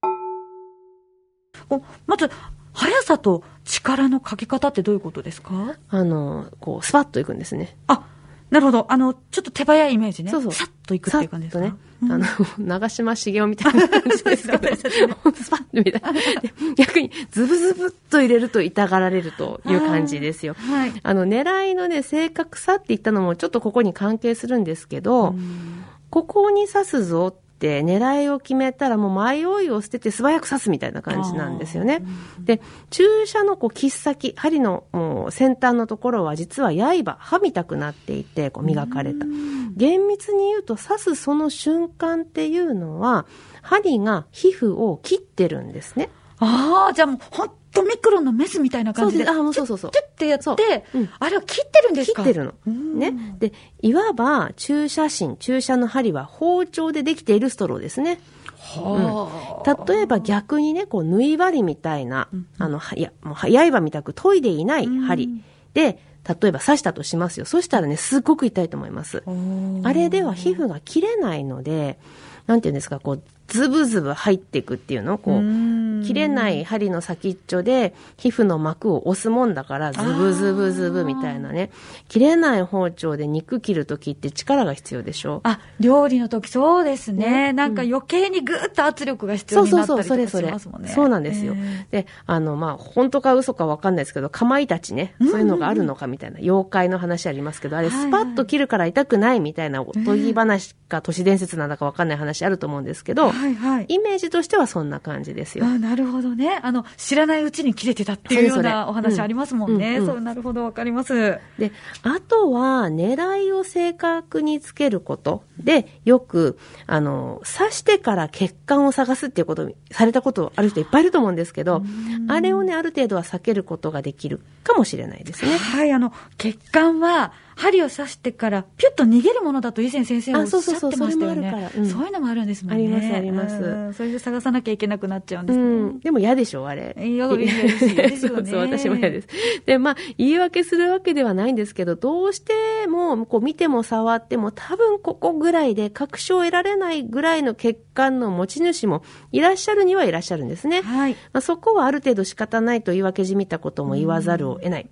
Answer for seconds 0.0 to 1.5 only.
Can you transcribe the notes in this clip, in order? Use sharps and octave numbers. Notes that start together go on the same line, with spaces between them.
F#4 A5 E6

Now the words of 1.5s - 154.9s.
うまず、速さと力のかけ方ってどういうことですか？あの、こう、スパッといくんですね。あ、なるほど。あの、ちょっと手早いイメージね。そうそう。さっといくっていう感じですね。うんあの、長嶋茂雄みたいな感じですけど、スパッとみたいな。で逆に、ズブズブっと入れると痛がられるという感じですよ。はい。あの、狙いのね、正確さって言ったのもちょっとここに関係するんですけど、ここに刺すぞって狙いを決めたらもう迷いを捨てて素早く刺すみたいな感じなんですよね。で、注射のこう切っ先、針のもう先端のところは実は刃、刃みたくなっていて、こう磨かれた。厳密に言うと刺すその瞬間っていうのは、針が皮膚を切ってるんですね。ああ、じゃあもう、とミクロンのメスみたいな感じで。あもうそうそうそうチュッてやって、うんあれは切ってるんですか？切ってるの。うんね。で、いわば注射芯、注射の針は包丁でできているストローですね。はあ例えば逆にね、こう、縫い針みたいな、あの、はや、もう、刃みたく研いでいない針で、例えば刺したとしますよ。そしたらね、すっごく痛いと思います。あれでは皮膚が切れないので、なんていうんですか、こう、ズブズブ入っていくっていうの？こう切れない針の先っちょで、皮膚の膜を押すもんだから、ズブズブズブみたいなね。切れない包丁で肉切るときって力が必要でしょ？あ、料理の時そうですね。ねなんか余計にぐーっと圧力が必要そうそうそう、になったりとか。しますもんね。そうなんですよ。えで、あの、まあ、本当か嘘かわかんないですけど、かまいたちね、そういうのがあるのかみたいな、妖怪の話ありますけど、あれ、スパッと切るから痛くないみたいな、おとぎ話か都市伝説なんだかわかんない話あると思うんですけーど、はいはい。イメージとしてはそんな感じですよ。あなるほどね。あの、知らないうちに切れてたっていうようなお話ありますもんね。なるほど、わかります。で、あとは、狙いを正確につけることで、よく、あの、刺してから血管を探すっていうことをされたことある人いっぱいいると思うんですけど、あれをね、ある程度は避けることができるかもしれないですね。はい、あの、血管は、針を刺してから、ピュッと逃げるものだと以前先生おっしゃってましたよね。あそういうのもあるんですもんね。ありますありますうんそれで探さなきゃいけなくなっちゃうんでうすね。ん。でも嫌でしょ、あれ。嫌ですよねそう そう、私も嫌です。で、まあ、言い訳するわけではないんですけど、どうしても、こう見ても触っても、多分ここぐらいで確証を得られないぐらいの血管の持ち主もいらっしゃるにはいらっしゃるんですね。はい。まあ、そこはある程度仕方ないと言い訳じみたことも言わざるを得ない。